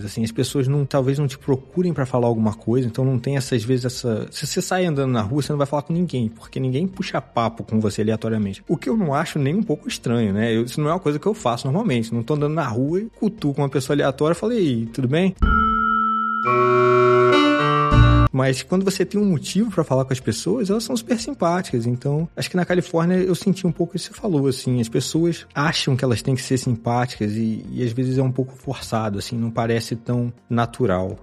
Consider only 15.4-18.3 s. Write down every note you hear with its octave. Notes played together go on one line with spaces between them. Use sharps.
A3 E6 F6
B2 C#6 D7
D4
D3 D6 G6 F7
A#1 D4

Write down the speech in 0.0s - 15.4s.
Assim, as pessoas não, talvez não te procurem para falar alguma coisa, então não tem essas vezes essa. Se você sai andando na rua, você não vai falar com ninguém, porque ninguém puxa papo com você aleatoriamente. O que eu não acho nem um pouco estranho, né? Eu, isso não é uma coisa que eu faço normalmente. Não tô andando na rua e cutuco uma pessoa aleatória e falei, tudo bem?